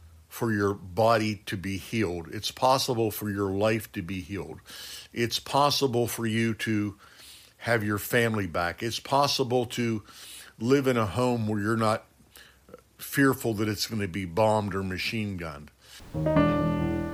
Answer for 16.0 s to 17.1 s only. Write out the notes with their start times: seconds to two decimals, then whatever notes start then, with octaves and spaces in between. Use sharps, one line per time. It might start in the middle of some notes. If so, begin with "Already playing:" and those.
16.14 D#2
16.26 D#4
16.35 E1 D4
16.58 E1
16.80 E2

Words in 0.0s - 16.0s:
for your body to be healed. It's possible for your life to be healed. It's possible for you to have your family back. It's possible to live in a home where you're not fearful that it's going to be bombed or machine gunned.